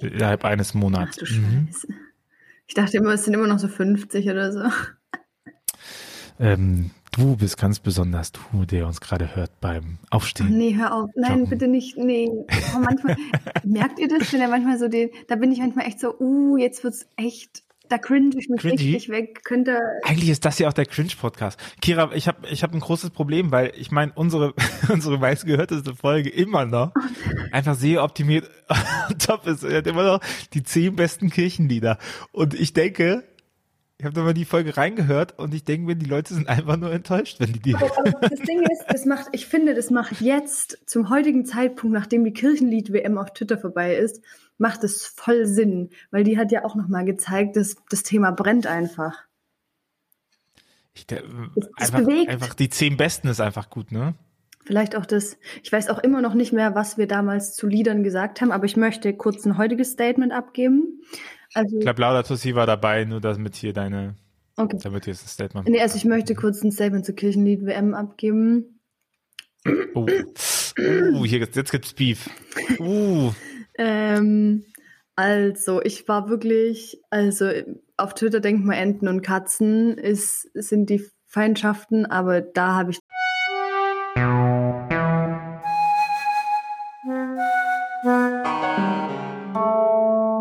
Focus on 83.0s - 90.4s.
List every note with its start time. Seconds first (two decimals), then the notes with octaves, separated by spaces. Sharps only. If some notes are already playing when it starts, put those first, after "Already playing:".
83.12 F#5
83.48 G4
84.16 B2
84.90 E3
85.63 G#5
87.04 C4
87.37 F#5
88.04 B3
88.45 D#3 B5 C#6 D#6
88.62 C#5 F#5
88.77 G3
89.08 C#3
89.55 A3